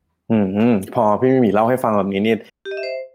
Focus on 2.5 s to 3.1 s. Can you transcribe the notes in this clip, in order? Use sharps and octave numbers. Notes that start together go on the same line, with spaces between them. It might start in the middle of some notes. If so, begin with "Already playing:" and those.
G4
D#5
E5
C5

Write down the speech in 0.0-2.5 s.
อืมพอพี่มีเล่าให้ฟังแบบนี้นี่